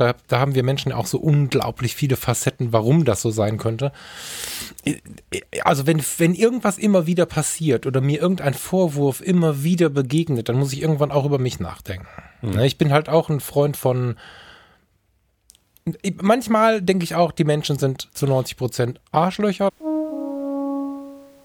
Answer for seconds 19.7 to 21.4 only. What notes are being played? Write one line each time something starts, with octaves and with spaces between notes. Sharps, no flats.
D#4
C#4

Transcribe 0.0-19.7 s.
Da, da haben wir Menschen auch so unglaublich viele Facetten, warum das so sein könnte. Also wenn, wenn irgendwas immer wieder passiert oder mir irgendein Vorwurf immer wieder begegnet, dann muss ich irgendwann auch über mich nachdenken. Mhm. Ich bin halt auch ein Freund von, manchmal denke ich auch, die Menschen sind zu 90 Prozent Arschlöcher.